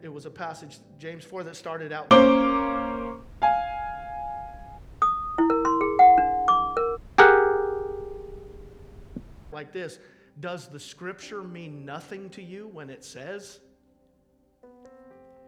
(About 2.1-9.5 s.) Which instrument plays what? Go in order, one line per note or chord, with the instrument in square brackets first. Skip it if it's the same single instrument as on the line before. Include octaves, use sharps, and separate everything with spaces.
[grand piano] A#3 C#4 C5 D6 G7
F5 G#5
[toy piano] D#6
E4
A#4
C6
G#4
F#5
D4
D6
A#4
[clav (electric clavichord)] G4 G#4 A#4 F#5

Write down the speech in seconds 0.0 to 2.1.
it was a passage, James 4, that started out